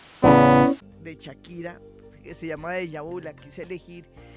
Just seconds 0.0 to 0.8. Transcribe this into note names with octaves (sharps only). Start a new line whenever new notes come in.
A1 C#3 B3 C#4 E4 D5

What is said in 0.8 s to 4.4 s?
de Shakira, que se llama Deja Vu, la quise elegir.